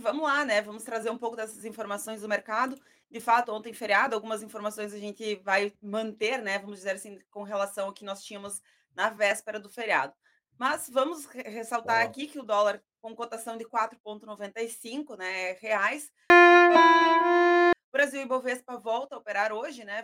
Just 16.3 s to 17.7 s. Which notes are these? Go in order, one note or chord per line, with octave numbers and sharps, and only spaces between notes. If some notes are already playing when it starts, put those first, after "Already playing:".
Already playing: F4
E4
F4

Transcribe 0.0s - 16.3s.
Vamos lá, né? Vamos trazer um pouco dessas informações do mercado. De fato, ontem feriado, algumas informações a gente vai manter, né? Vamos dizer assim, com relação ao que nós tínhamos na véspera do feriado. Mas vamos ressaltar aqui que o dólar com cotação de 4,95 né, reais.